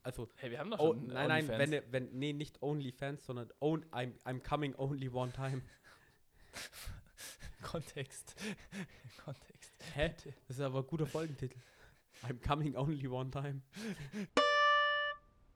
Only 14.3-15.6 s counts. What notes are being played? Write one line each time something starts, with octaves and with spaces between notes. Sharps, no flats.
D5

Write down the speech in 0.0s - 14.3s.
Also, Hey, wir haben doch oh, schon nein, nein, OnlyFans. wenn, wenn, nee, nicht OnlyFans, sondern own, I'm, I'm coming only one time. Kontext. Kontext. Hä? Das ist aber ein guter Folgentitel. I'm coming only one time.